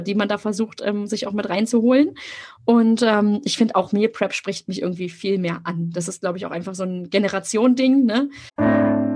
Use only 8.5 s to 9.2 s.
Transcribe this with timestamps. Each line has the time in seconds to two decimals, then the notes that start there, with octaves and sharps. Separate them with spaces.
8.58 A2 D4
8.65 C4
8.72 D4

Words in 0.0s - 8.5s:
die man da versucht, ähm, sich auch mit reinzuholen. Und ähm, ich finde auch Meal Prep spricht mich irgendwie viel mehr an. Das ist, glaube ich, auch einfach so ein Generation-Ding, ne?